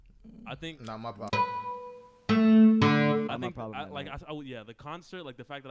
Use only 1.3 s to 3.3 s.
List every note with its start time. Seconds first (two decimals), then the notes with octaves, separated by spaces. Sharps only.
1.33 B4
2.29 A3
2.82 D3